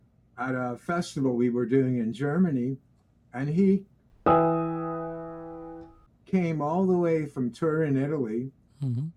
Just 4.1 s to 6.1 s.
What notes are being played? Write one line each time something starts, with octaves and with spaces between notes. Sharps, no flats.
E3 B4 G5 G#5 D#6 E6